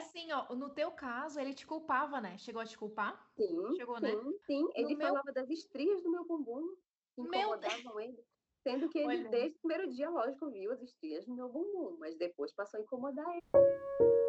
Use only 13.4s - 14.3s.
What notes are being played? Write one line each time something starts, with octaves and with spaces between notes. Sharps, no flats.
C#5
A#4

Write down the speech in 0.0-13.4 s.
assim, ó, no teu caso, ele te culpava, né? Chegou a te culpar? Sim. Chegou, sim, né? Sim, ele no falava meu... das estrias do meu bumbum meu... ele. Sendo que ele, Olha. desde o primeiro dia, lógico, viu as estrias no meu bumbum, mas depois passou a incomodar